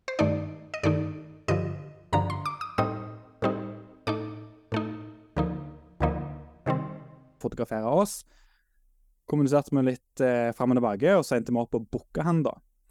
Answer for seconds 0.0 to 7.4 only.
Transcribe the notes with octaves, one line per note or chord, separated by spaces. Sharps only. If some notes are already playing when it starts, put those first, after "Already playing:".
C5
G2 D#3 A3 D#4 D5
D#5
G2 D#3 A3 D#4 D5
G2 D3 F3 D#5
G2 D3 F3 A#5
C6
D6
D#6
A2 G3 C4 D#4 D#6
A2 G3 C4 D#4
A2 A3 D#4 D6
A2 A3 D#4
D2 D3 F3 A#3 D#4
D2 D3 F3 A#3 D#4
C3 D#3 G3 C4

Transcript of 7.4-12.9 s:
fotografere oss. Kommuniserte vi litt eh, fram og tilbake, og så endte vi opp og booka han, da.